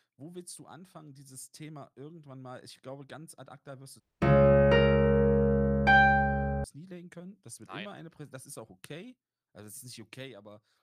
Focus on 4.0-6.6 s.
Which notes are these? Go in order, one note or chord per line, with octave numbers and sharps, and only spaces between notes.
C#2
A#4
G5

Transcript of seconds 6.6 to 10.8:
es nie legen können. Das wird Nein. immer eine Präsenz, das ist auch okay. Also es ist nicht okay, aber